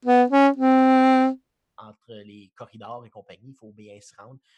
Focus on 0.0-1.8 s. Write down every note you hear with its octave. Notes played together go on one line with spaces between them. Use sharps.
B3
C#4
C4